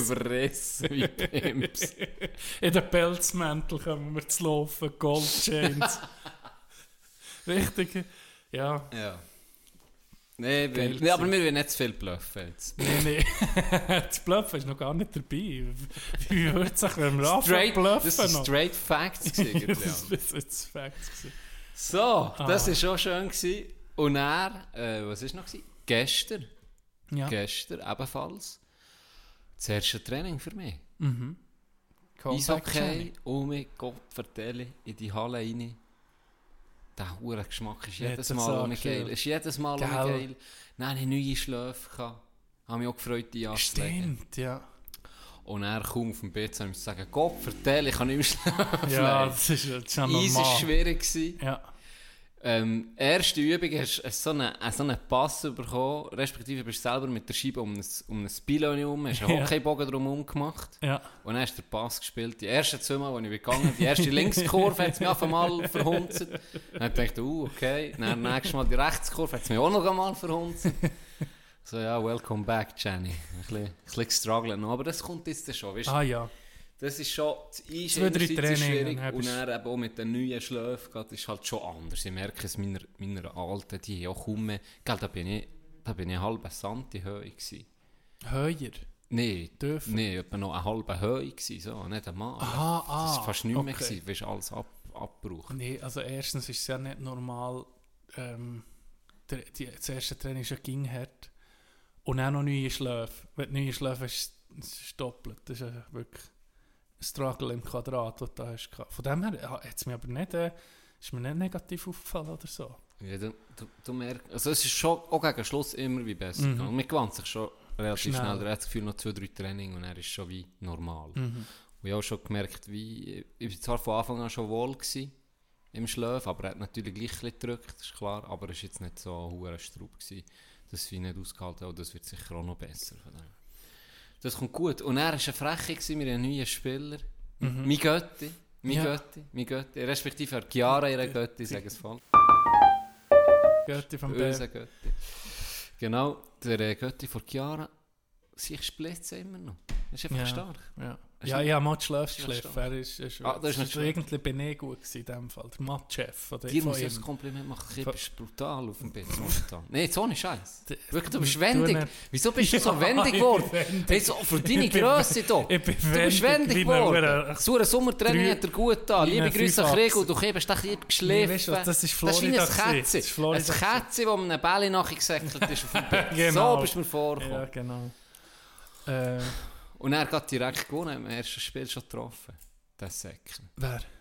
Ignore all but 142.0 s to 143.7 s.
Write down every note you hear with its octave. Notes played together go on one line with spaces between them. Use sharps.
D6
D6
A#5
G#5
G5
D5
D5
D#5